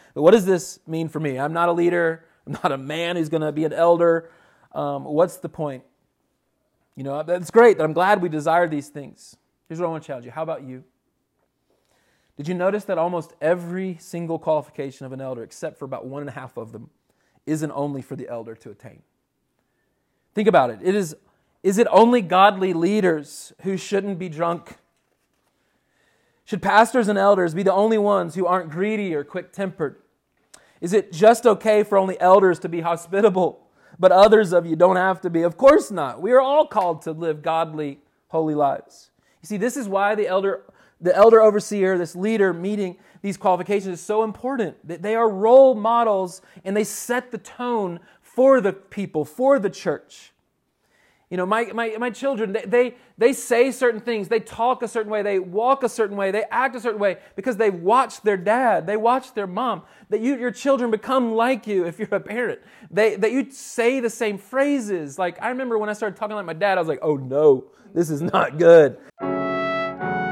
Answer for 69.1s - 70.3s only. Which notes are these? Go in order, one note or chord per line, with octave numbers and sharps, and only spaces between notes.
D2 C#3 F#3 C#4 F#4 E5
E2 C#3 F#3 A3 F#5